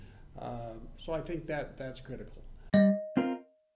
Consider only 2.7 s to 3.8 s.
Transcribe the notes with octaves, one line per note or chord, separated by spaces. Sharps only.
G3 D#5
C4 F4 A#4